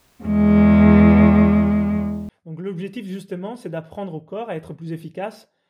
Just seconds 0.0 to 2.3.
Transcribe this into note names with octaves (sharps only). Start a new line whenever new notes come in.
E2 G#3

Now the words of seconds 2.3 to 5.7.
Donc l'objectif justement, c'est d'apprendre au corps à être plus efficace